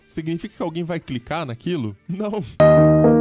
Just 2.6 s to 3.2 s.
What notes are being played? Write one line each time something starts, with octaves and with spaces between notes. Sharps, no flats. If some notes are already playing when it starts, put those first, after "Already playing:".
Already playing: D#2 D#5
D#3
A#3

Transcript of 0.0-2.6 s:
Significa que alguém vai clicar naquilo? Não,